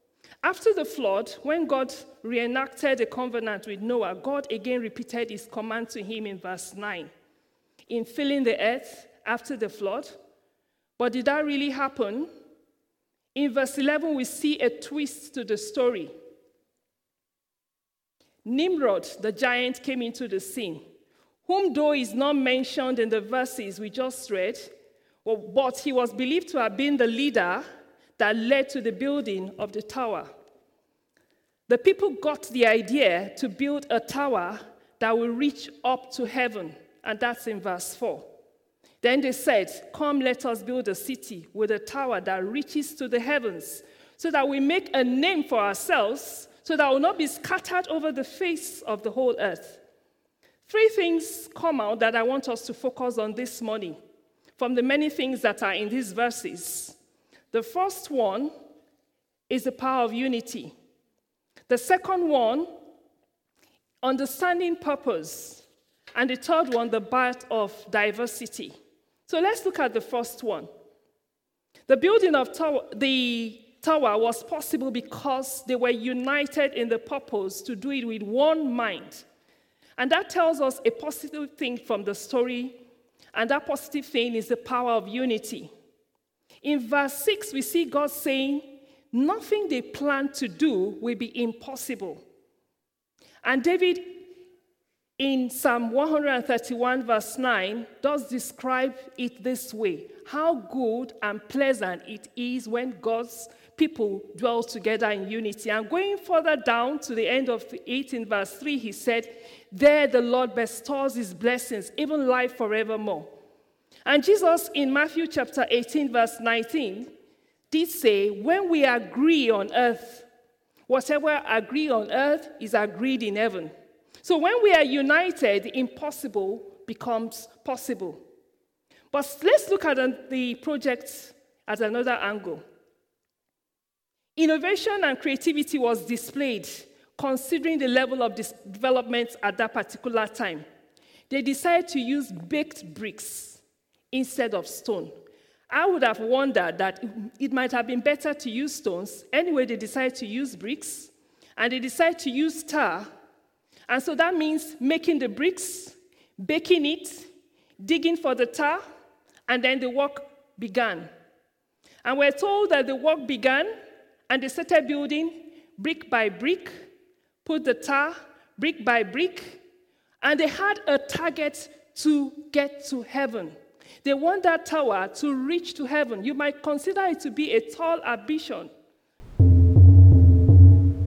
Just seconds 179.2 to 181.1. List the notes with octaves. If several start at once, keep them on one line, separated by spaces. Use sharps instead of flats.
F2
F#2
F2
F#2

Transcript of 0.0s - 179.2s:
After the flood, when God reenacted a covenant with Noah, God again repeated his command to him in verse 9 in filling the earth after the flood. But did that really happen? In verse 11, we see a twist to the story. Nimrod, the giant, came into the scene whom though is not mentioned in the verses we just read, but he was believed to have been the leader that led to the building of the tower. The people got the idea to build a tower that will reach up to heaven, and that's in verse 4. Then they said, Come, let us build a city with a tower that reaches to the heavens, so that we make a name for ourselves, so that we will not be scattered over the face of the whole earth. Three things come out that I want us to focus on this morning from the many things that are in these verses. The first one is the power of unity. The second one, understanding purpose. And the third one, the birth of diversity. So let's look at the first one. The building of the tower was possible because they were united in the purpose to do it with one mind. And that tells us a positive thing from the story, and that positive thing is the power of unity. In verse 6, we see God saying, Nothing they plan to do will be impossible. And David, in Psalm 131, verse 9, does describe it this way How good and pleasant it is when God's people dwell together in unity. And going further down to the end of 18, verse 3, he said, There the Lord bestows his blessings, even life forevermore. And Jesus in Matthew chapter 18, verse 19, did say, When we agree on earth, whatever agree on earth is agreed in heaven. So when we are united, the impossible becomes possible. But let's look at the project at another angle. Innovation and creativity was displayed considering the level of development at that particular time. They decided to use baked bricks instead of stone. I would have wondered that it might have been better to use stones. Anyway, they decided to use bricks and they decided to use tar. And so that means making the bricks, baking it, digging for the tar, and then the work began. And we're told that the work began and they started building brick by brick, put the tar brick by brick, and they had a target to get to heaven. They want that tower to reach to heaven. You might consider it to be a tall ambition.